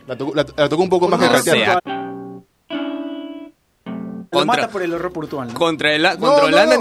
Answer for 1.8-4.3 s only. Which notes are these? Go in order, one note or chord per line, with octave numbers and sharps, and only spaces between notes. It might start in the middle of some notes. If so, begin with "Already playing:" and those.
B1 C#4 G4 G5
C#4 D4 E4
F#2 C3 A3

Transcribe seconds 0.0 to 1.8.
La tocó, la- la tocó un poco Por más que error sea, Calcaterra.